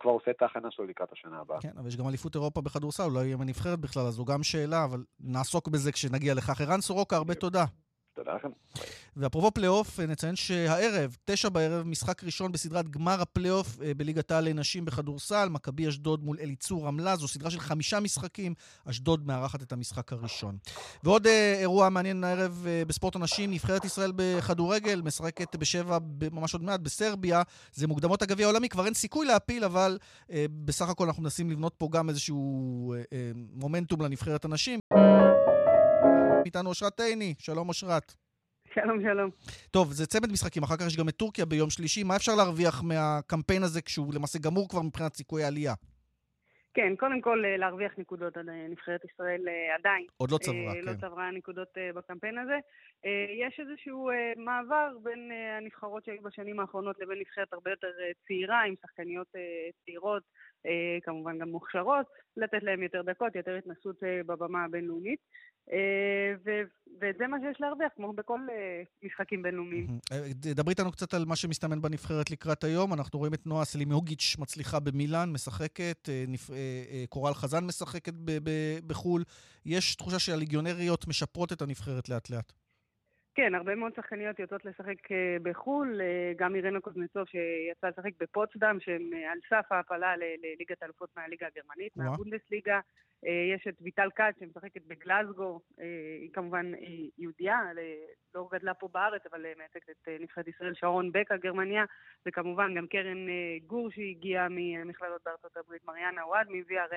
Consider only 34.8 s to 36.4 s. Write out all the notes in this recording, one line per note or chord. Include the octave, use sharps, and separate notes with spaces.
D2 C3 D#3 G3 D#5
C#5
D5
E5
D#5
C#3 F3 G#3 C#4 E5
E5
D5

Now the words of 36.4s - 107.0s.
איתנו אושרת עיני, שלום אושרת. שלום, שלום. טוב, זה צמד משחקים, אחר כך יש גם את טורקיה ביום שלישי. מה אפשר להרוויח מהקמפיין הזה כשהוא למעשה גמור כבר מבחינת סיכוי העלייה? כן, קודם כל אה, להרוויח נקודות, אה, נבחרת ישראל אה, עדיין. עוד לא צברה, כן. לא צברה נקודות בקמפיין הזה. יש איזשהו מעבר בין הנבחרות שהיו בשנים האחרונות לבין נבחרת הרבה יותר צעירה, עם שחקניות צעירות, כמובן גם מוכשרות, לתת להם יותר דקות, יותר התנסות בבמה הבינלאומית. אה, וזה מה שיש להרוויח, כמו בכל אה, משחקים בינלאומיים. אה, דברי איתנו קצת על מה שמסתמן בנבחרת לקראת היום. אנחנו רואים את נועה סלימיוגיץ' מצליחה במילאן, משחקת, קורל חזן משחקת בחו"ל. יש תחושה שהליגיונריות משפרות את הנבחרת לאט-לאט. כן, הרבה מאוד שחקניות יוצאות לשחק אה, בחו"ל, אה, גם אירנה קוזנצוב שיצאה לשחק בפוצדם, שהם אה, על סף ההעפלה לליגת האלופות מהליגה הגרמנית, מהבונדסליגה. יש את ויטל כץ שמשחקת בגלזגו, היא כמובן יהודייה, לא גדלה פה בארץ, אבל מייצגת את נבחרת ישראל, שרון בק הגרמניה, וכמובן גם קרן גור שהגיעה ממכללות בארצות הברית, מריאנה וואד מוויה ריאל.